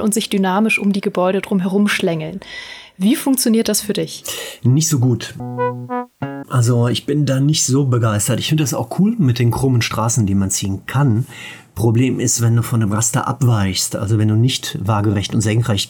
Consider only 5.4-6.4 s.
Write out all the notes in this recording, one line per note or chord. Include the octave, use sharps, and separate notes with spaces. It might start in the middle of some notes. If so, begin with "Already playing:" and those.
Already playing: B2 B3
B4
B3
C#3 C#4